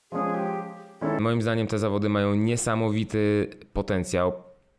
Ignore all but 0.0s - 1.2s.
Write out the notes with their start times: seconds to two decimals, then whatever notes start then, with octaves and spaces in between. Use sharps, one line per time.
0.12 F3 G#3 C#4 G#4
0.34 G4
1.01 D#3 G#3 C#4 E4 A4